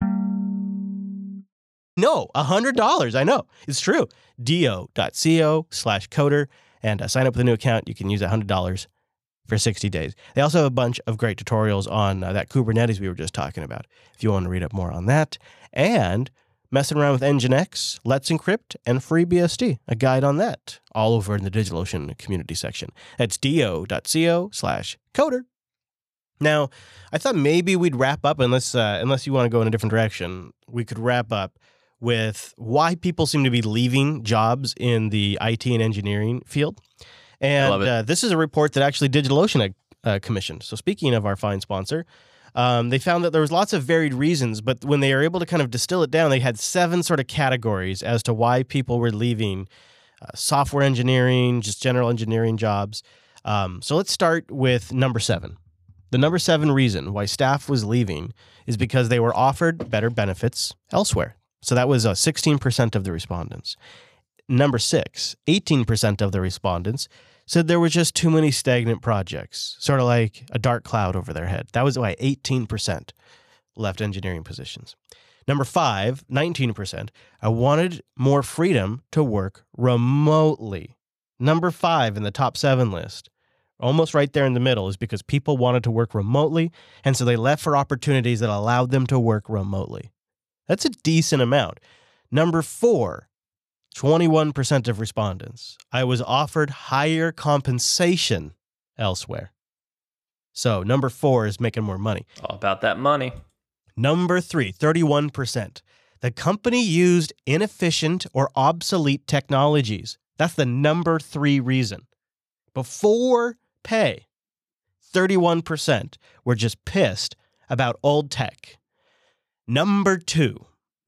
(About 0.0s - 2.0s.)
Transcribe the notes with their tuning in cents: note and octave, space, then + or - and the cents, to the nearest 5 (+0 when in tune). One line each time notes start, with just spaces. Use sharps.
G3 -10 A#3 -30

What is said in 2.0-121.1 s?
know, $100. I know, it's true. do.co slash coder and uh, sign up with a new account. You can use $100 for 60 days. They also have a bunch of great tutorials on uh, that Kubernetes we were just talking about, if you want to read up more on that. And messing around with Nginx, Let's Encrypt, and FreeBSD, a guide on that, all over in the DigitalOcean community section. That's do.co slash coder. Now, I thought maybe we'd wrap up, unless uh, unless you want to go in a different direction, we could wrap up with why people seem to be leaving jobs in the IT and engineering field. And uh, this is a report that actually DigitalOcean uh, commissioned. So, speaking of our fine sponsor, um, they found that there was lots of varied reasons, but when they were able to kind of distill it down, they had seven sort of categories as to why people were leaving uh, software engineering, just general engineering jobs. Um, so let's start with number seven. The number seven reason why staff was leaving is because they were offered better benefits elsewhere. So that was uh, 16% of the respondents. Number six, 18% of the respondents said there were just too many stagnant projects, sort of like a dark cloud over their head. That was why 18% left engineering positions. Number five, 19%, I wanted more freedom to work remotely. Number five in the top seven list, almost right there in the middle, is because people wanted to work remotely. And so they left for opportunities that allowed them to work remotely. That's a decent amount. Number four, 21% of respondents. I was offered higher compensation elsewhere. So, number four is making more money. All about that money. Number three, 31%. The company used inefficient or obsolete technologies. That's the number three reason. Before pay, 31% were just pissed about old tech. Number two,